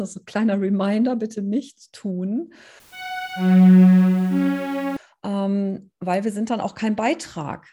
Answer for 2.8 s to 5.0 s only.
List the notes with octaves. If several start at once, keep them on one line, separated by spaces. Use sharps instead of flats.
F#5
F#3
C#4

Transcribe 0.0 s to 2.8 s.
Das ist ein kleiner Reminder, bitte nicht tun,